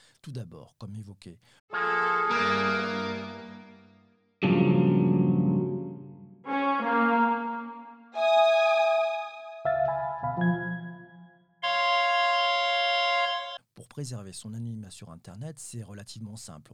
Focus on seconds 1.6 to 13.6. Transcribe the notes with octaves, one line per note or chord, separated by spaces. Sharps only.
F3 A#3 G#4 A4
G2 A#3 B3 E4 A#4
G2 A#2 C#3 F3 F#3
C#4
A#3
E5 G#5 D#6
C#2 E5 F5 A6
G#5 B5
D2 B2 F5 B5
F3 G#6
C#5 F5 C6